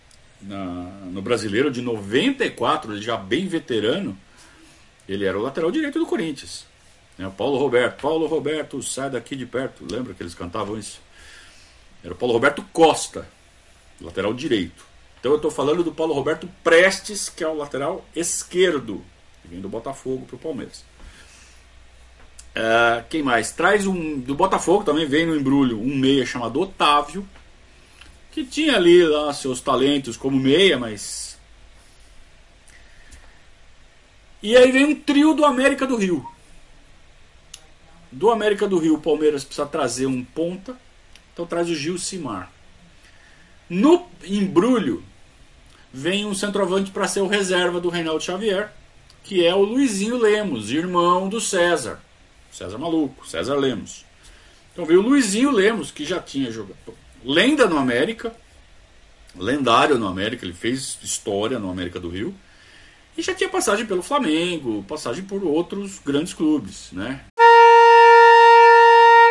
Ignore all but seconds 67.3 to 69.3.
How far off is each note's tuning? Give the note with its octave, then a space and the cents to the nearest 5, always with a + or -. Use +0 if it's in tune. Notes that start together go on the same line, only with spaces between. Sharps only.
A#4 +0 A5 +15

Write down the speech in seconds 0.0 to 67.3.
na, no Brasileiro de 94, ele já bem veterano. Ele era o lateral direito do Corinthians. Né? Paulo Roberto, Paulo Roberto, sai daqui de perto. Lembra que eles cantavam isso? Era o Paulo Roberto Costa, lateral direito. Então eu estou falando do Paulo Roberto Prestes, que é o lateral esquerdo vem do Botafogo para o Palmeiras. Uh, quem mais? Traz um. Do Botafogo também vem no embrulho um meia chamado Otávio, que tinha ali lá seus talentos como meia, mas. E aí vem um trio do América do Rio. Do América do Rio, o Palmeiras precisa trazer um ponta, então traz o Gil Simar. No embrulho, vem um centroavante para ser o reserva do Reinaldo Xavier que é o Luizinho Lemos, irmão do César. César Maluco, César Lemos. Então veio o Luizinho Lemos, que já tinha jogado. Lenda no América, lendário no América, ele fez história no América do Rio. E já tinha passagem pelo Flamengo, passagem por outros grandes clubes, né?